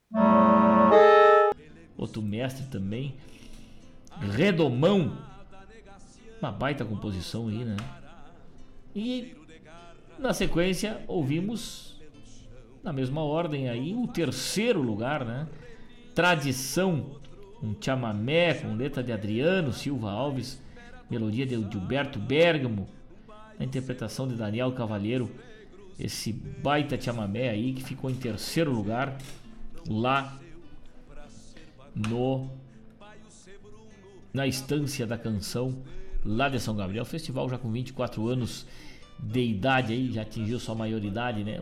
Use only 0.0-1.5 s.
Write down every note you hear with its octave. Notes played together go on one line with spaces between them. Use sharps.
E2 A2 F#3 G3 A3
G#4 A4 D#5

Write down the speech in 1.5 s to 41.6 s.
outro mestre também. Redomão, uma baita composição aí, né? E na sequência, ouvimos na mesma ordem aí o terceiro lugar, né? Tradição, um chamamé com letra de Adriano Silva Alves, melodia de Gilberto Bergamo, a interpretação de Daniel Cavalheiro, esse baita chamamé aí que ficou em terceiro lugar lá no na estância da canção lá de São Gabriel, festival já com 24 anos de idade aí, já atingiu sua maioridade, né?